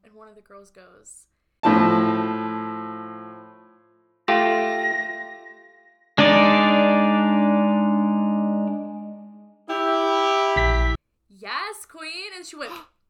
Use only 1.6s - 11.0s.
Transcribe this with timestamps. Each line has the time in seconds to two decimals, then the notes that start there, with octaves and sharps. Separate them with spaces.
1.63 A2 F3 A5
4.28 A3 F4 G4 A#6
6.18 G#3 D4 D#4 D5
9.70 E4 G4
10.56 A#1 B6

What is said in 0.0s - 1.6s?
and one of the girls goes,